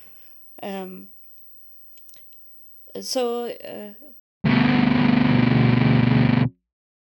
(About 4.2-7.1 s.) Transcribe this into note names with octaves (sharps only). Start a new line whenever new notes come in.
D2 B2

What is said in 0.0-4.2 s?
Um, so uh,